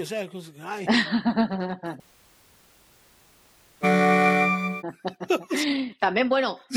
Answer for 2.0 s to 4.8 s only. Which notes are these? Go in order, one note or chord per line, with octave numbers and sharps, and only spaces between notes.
D3 F#3 F#4 D6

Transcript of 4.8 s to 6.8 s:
también, bueno,